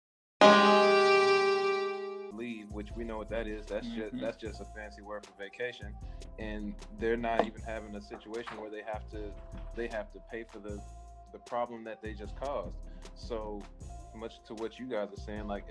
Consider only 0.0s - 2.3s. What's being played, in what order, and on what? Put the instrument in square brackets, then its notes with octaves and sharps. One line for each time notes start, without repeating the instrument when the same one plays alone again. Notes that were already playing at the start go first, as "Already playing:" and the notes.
[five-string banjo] G#3 [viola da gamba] G4